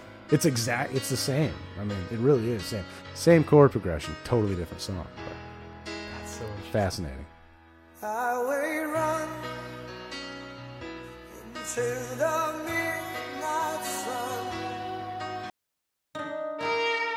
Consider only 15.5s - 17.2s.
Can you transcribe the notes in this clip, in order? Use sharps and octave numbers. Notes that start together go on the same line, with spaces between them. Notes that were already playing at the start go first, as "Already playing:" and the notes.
D4 D#4
E4 G4 G#4 A#4